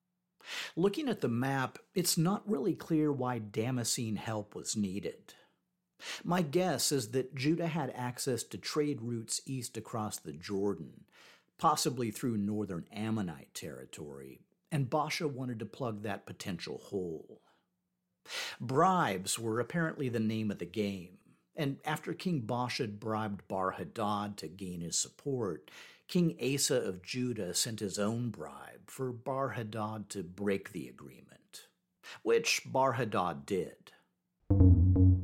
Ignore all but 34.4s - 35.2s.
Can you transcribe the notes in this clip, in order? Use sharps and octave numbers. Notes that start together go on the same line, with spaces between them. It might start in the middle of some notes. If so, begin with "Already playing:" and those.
G2
F#2
E2
F#2
F#2